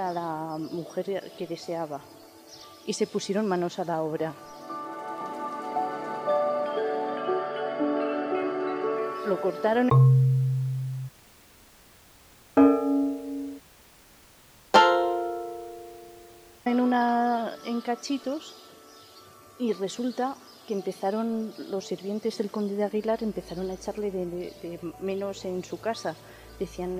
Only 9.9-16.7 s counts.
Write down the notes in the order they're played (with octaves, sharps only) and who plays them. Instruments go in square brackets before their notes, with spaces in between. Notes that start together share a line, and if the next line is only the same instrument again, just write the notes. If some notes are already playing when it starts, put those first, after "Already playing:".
[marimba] C3
[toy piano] C#4 A4 A#4 D5 E5 G#5
[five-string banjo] F4 A4 A#4 C5